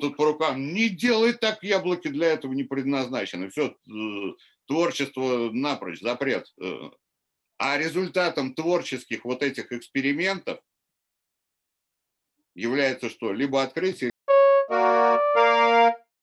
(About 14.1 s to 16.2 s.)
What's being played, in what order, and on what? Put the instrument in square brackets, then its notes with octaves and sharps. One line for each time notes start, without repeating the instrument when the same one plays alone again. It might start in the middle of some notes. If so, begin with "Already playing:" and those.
[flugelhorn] C#5
[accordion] A#3 F#4 A#4 [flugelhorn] D5
[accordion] A#3 A#4 F5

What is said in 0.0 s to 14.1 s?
тут по рукам, не делай так, яблоки для этого не предназначены. Все, э, творчество напрочь, запрет. Э. А результатом творческих вот этих экспериментов является что? Либо открытие,